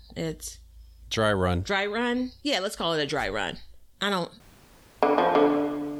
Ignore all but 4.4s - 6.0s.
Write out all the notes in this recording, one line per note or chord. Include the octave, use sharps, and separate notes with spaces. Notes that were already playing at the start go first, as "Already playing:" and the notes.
D3
F3
D3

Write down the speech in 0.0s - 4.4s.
It's Dry run. dry run. Yeah, let's call it a dry run. I don't.